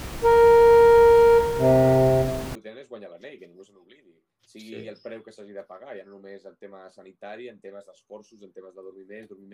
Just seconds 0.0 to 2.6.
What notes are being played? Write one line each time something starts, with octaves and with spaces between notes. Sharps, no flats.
A#4
C3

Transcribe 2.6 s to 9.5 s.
que tenen és guanyar l'anell, que ningú se n'oblidi. Sigui sí. el preu que s'hagi de pagar, ja no només en tema sanitari, en temes d'esforços, en temes de dormir més, dormir